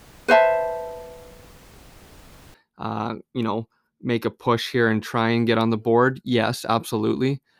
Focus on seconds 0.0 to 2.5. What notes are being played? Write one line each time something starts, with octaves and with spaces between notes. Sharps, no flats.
B4 C5 E5 A5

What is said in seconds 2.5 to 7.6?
uh, you know, make a push here and try and get on the board? Yes, absolutely.